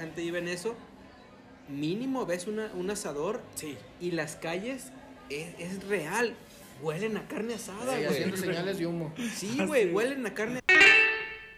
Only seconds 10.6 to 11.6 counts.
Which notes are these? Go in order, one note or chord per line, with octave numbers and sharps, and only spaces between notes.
F#4
D#4
G4
A4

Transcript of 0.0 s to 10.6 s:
gente vive en eso. Mínimo ves una, un asador Sí. y las calles es, es real. Huelen a carne asada, Sí, güey. haciendo señales de humo. Sí, güey, Sí. huelen a carne